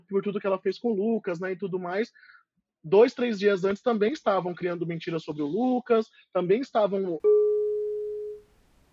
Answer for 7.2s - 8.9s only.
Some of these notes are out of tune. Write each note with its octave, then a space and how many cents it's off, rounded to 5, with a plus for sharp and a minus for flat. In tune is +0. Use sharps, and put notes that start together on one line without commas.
G#4 +20